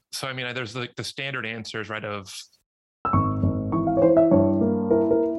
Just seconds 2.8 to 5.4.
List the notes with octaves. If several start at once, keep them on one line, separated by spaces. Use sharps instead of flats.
E6
G#1 C#6
G#1
E3 C#6
F5
C#5
E3 C5
E5
G2 C#5
A#3
E4 A#4
A#4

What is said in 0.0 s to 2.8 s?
So, I mean, there's like the standard answers, right? Of